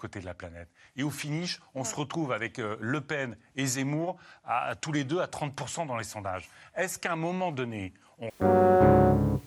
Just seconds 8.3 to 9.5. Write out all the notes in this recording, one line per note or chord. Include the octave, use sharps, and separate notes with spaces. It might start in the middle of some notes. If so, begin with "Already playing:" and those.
G2 F#3 A#3
C#2 G#2 D3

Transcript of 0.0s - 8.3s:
côté de la planète. Et au finish, on se retrouve avec Le Pen et Zemmour, à, tous les deux à 30% dans les sondages. Est-ce qu'à un moment donné, on